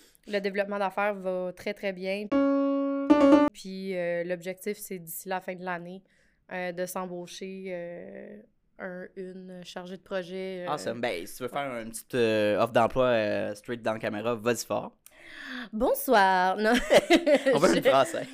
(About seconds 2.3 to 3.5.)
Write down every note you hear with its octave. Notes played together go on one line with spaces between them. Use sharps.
C#4
D4
C#4
D4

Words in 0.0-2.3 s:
Le développement d'affaires va très, très bien.